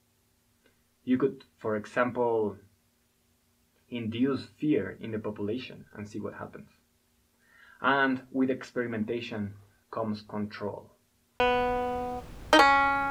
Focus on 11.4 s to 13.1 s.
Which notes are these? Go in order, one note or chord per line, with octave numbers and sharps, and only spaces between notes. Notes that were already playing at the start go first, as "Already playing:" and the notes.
Already playing: B3
D#4
C#4